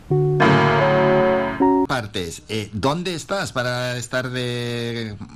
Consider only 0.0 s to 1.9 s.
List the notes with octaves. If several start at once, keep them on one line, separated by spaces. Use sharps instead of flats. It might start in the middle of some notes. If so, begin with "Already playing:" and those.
D3 F#4
F#2 A2 C#3 A#3
F#3
C#4 F#4 A#5